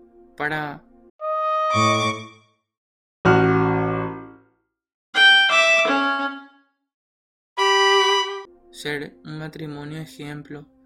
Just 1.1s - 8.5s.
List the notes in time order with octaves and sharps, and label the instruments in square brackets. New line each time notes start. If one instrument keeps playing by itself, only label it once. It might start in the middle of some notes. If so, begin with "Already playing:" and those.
[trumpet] D#5
[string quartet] A2 C#6 D6
[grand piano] A1 F#4 F6
[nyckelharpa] G5
E5 D6
C#4
[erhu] G4 [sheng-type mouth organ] B5